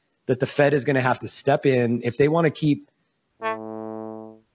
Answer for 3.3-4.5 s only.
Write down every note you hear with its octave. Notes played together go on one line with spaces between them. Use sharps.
A2 A3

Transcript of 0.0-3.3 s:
that the Fed is going to have to step in if they want to keep